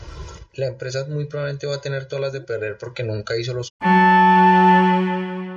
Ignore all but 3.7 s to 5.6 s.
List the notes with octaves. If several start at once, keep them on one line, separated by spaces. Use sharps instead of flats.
F#3 A5